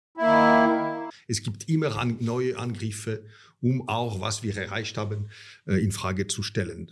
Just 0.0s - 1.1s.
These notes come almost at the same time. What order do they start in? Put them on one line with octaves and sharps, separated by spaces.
E4 A#3 D#3